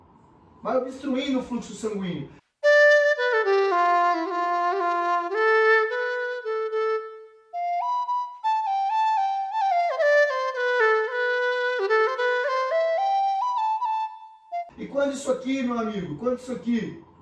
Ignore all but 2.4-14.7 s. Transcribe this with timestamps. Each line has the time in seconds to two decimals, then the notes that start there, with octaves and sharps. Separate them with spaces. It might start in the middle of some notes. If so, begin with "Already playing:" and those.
2.63 D5
3.17 B4
3.33 A4
3.44 G4
3.71 F4
4.14 E4
4.26 G4
4.30 F4
4.72 G4
4.80 F4
5.30 G4
5.34 A4
5.89 B4
6.44 A4
6.71 A4
7.53 F5
7.81 B5
8.07 B5
8.43 A5
8.62 A5
8.66 G5
8.89 A5
9.17 G5
9.51 A5
9.61 G5
9.71 F5
9.90 C5
9.98 E5
10.02 D5
10.25 D5
10.30 C5
10.53 C5
10.56 B4
10.80 A4
11.07 C5
11.11 B4
11.79 G4
11.88 A4
12.07 C5
12.17 B4
12.44 D5
12.48 C5
12.71 E5
12.97 G5
13.41 B5
13.53 B5
13.57 A5
13.80 B5
13.85 A5
14.52 F5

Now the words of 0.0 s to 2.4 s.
Vai obstruindo o fluxo sanguíneo.